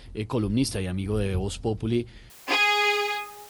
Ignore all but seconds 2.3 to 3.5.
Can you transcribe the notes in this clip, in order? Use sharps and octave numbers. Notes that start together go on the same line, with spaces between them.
G#4